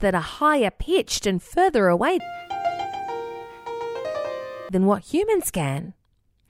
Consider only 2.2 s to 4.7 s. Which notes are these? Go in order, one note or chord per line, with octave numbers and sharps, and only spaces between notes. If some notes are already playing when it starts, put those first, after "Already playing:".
Already playing: F5
G5
F5
G5
G5
A#4
A#4
A#4
C5
D#5
D5
C5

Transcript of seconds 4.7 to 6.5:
than what humans can.